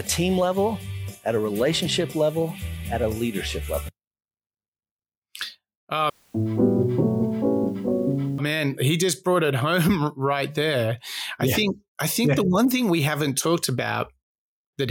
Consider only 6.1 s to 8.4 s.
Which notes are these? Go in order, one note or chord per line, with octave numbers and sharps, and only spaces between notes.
A2
G3 B3 F#4
B2
F#3 A3
A3
C#4 E4 G4 B4
G3
B3 F#4 C#5
C#3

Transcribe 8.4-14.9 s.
man, he just brought it home right there. I Yeah. think I think Yeah. the one thing we haven't talked about that